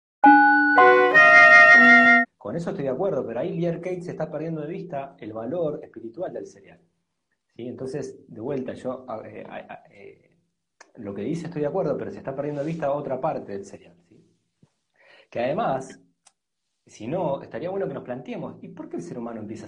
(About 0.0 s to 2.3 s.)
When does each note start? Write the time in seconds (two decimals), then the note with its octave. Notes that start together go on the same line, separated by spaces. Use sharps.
0.24 D4 G#5 F#6
0.78 F#4 B4 F#5 C6
1.14 D#5 F5 A#6
1.78 B3 F5